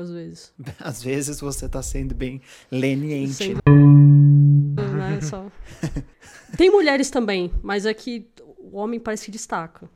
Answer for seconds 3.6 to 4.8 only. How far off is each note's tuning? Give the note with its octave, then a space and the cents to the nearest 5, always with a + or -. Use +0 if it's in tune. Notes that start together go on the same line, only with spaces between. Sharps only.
D3 -35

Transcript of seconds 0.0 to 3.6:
às vezes. Às vezes você tá sendo bem leniente. Sendo,